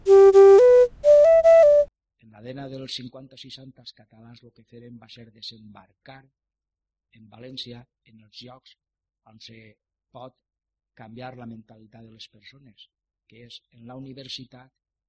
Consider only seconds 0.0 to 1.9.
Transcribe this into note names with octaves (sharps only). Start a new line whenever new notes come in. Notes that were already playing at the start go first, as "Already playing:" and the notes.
G4
G4
B4
D5
E5
E5
D5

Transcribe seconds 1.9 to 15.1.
en la dena dels 50-60 els catalans el que feren va ser desembarcar en València en els llocs on se pot canviar la mentalitat de les persones, que és en la universitat